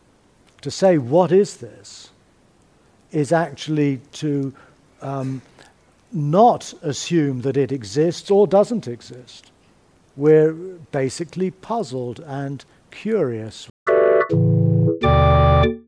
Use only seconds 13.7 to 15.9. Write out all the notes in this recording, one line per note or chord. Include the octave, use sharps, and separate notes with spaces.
F#4 G4 A4 B4 D5 E5
A2 C#3 E3
D#2 B2 D3 D5 G5 D6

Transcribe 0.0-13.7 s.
To say, what is this? is actually to um, not assume that it exists or doesn't exist. We're basically puzzled and curious.